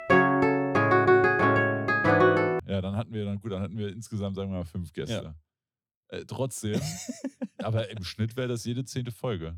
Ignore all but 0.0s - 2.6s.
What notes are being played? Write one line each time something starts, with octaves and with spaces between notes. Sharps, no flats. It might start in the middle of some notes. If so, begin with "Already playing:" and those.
Already playing: E5
C#3 F#3 C#4 C#5
A4
A2 G#3 C#4 G#4
F#4
F#4
G#4
A2 G#3 C#4 A4
C#5
G#4
G#2 E3 B3 D4 E4
F#4
A4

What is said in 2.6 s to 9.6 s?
Ja, dann hatten wir dann gut, dann hatten wir insgesamt, sagen wir mal, fünf Gäste. Äh, trotzdem, aber im Schnitt wäre das jede zehnte Folge.